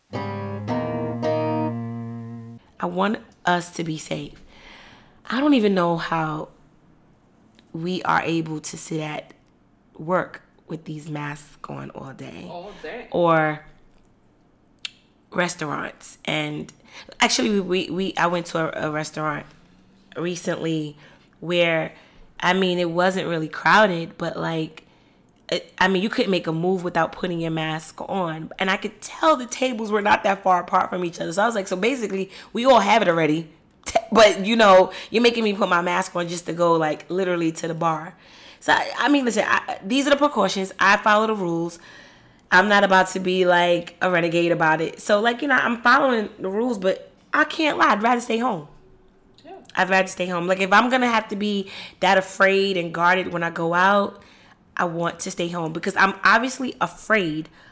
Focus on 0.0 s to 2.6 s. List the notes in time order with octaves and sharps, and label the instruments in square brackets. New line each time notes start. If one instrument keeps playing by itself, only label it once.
[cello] G#2 [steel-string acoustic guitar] C#3 G3 C#4
[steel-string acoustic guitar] E2 D#3 A#3 [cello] A#2
[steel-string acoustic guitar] D#3 A#3 D#4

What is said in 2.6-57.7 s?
I want us to be safe. I don't even know how we are able to sit at work with these masks on all day all day. or restaurants and actually we, we I went to a, a restaurant recently where I mean it wasn't really crowded but like I mean you couldn't make a move without putting your mask on and I could tell the tables were not that far apart from each other so I was like so basically we all have it already but you know you're making me put my mask on just to go like literally to the bar so I, I mean listen I, these are the precautions I follow the rules I'm not about to be like a renegade about it. So like you know, I'm following the rules, but I can't lie. I'd rather stay home. I'd rather stay home. Like if I'm gonna have to be that afraid and guarded when I go out, I want to stay home because I'm obviously afraid